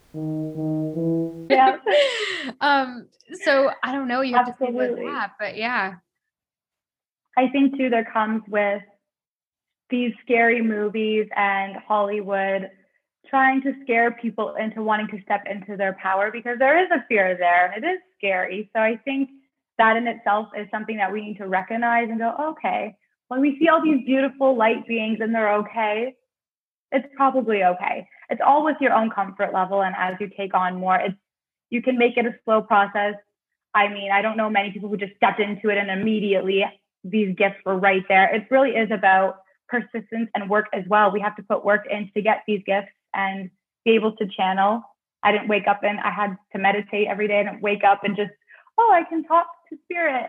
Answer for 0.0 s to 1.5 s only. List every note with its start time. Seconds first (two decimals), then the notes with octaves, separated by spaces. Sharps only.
0.14 D#3
0.56 D#3
0.95 E3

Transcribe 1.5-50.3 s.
Yeah. um, so I don't know, you have Absolutely. to say with that, but yeah. I think too there comes with these scary movies and Hollywood trying to scare people into wanting to step into their power because there is a fear there and it is scary. So I think that in itself is something that we need to recognize and go, okay, when we see all these beautiful light beings and they're okay, it's probably okay. It's all with your own comfort level. And as you take on more, it's, you can make it a slow process. I mean, I don't know many people who just stepped into it and immediately these gifts were right there. It really is about persistence and work as well. We have to put work in to get these gifts and be able to channel. I didn't wake up and I had to meditate every day. I didn't wake up and just, oh, I can talk to spirit.